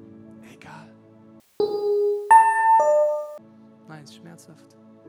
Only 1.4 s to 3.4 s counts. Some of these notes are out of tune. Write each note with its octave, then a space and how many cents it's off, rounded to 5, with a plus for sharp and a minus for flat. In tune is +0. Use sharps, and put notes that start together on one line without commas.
G#4 -15
A5 +30
D5 +35